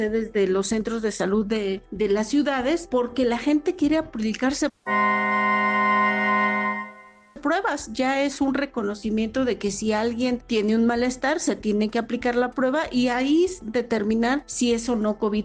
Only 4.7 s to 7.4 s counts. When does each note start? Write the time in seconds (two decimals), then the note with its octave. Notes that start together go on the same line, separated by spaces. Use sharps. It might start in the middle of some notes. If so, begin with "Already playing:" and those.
4.88 C3 G#3 F#5 A#5 C6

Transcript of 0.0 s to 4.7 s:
sedes de los centros de salud de, de las ciudades, porque la gente quiere aplicarse